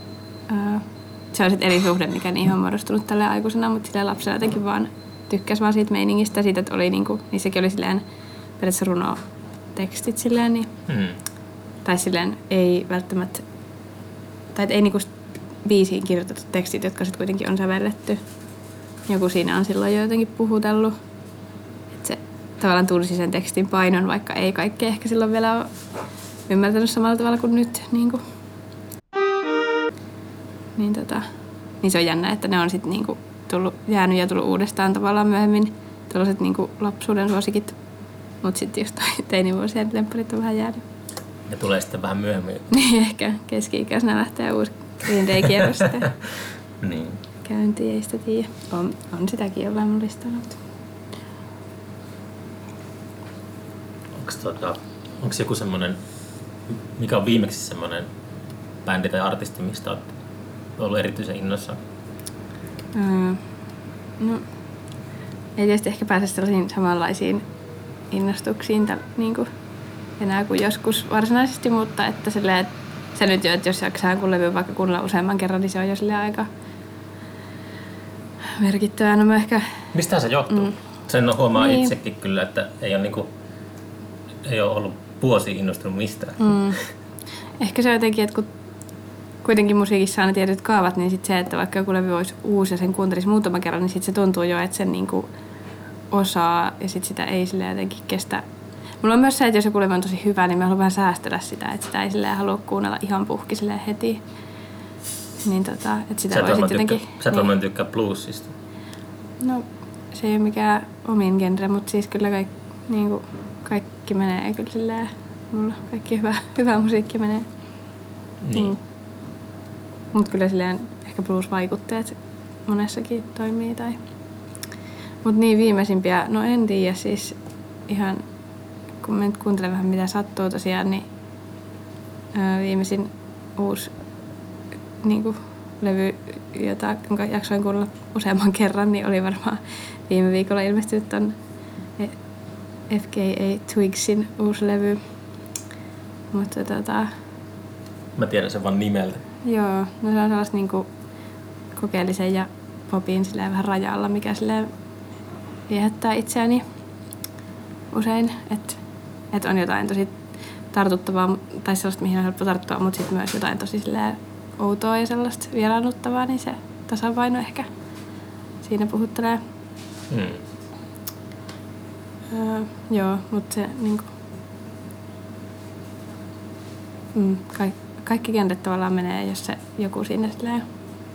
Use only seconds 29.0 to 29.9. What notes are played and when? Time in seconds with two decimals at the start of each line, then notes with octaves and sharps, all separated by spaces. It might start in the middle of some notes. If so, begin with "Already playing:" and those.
29.14 G4 D#6
29.46 D#4 A#4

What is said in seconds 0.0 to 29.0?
se on sitten eri suhde, mikä niihin on muodostunut tällä aikuisena, mutta sillä lapsena jotenkin vaan tykkäs vaan siitä meiningistä, siitä, että oli niinku, niissäkin oli silleen periaatteessa runotekstit silleen, niin Mm. tai silleen ei välttämättä, tai ei niinku biisiin kirjoitetut tekstit, jotka sitten kuitenkin on sävelletty. Joku siinä on silloin jo jotenkin puhutellut. Että se tavallaan tunsi sen tekstin painon, vaikka ei kaikki ehkä silloin vielä ole ymmärtänyt samalla tavalla kuin nyt. Niin,